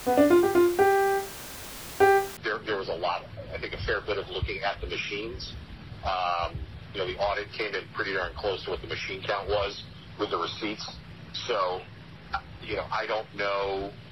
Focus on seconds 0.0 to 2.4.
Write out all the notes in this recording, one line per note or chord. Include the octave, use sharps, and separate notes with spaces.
B3
D4
F4
G4
F4
G4
G4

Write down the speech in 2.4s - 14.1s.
there there was a lot. I think a fair bit of looking at the machines. Um, you know, the audit came in pretty darn close to what the machine count was with the receipts. So, you know, I don't know